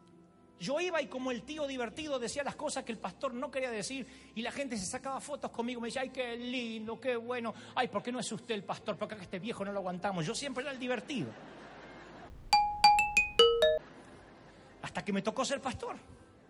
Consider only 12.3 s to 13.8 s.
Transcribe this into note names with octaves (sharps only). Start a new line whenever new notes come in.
G#5
G#5
E7
D#7
A#4
D#5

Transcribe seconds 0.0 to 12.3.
Yo iba y como el tío divertido decía las cosas que el pastor no quería decir y la gente se sacaba fotos conmigo, me decía, ay, qué lindo, qué bueno, ay, ¿por qué no es usted el pastor? Porque acá este viejo no lo aguantamos. Yo siempre era el divertido.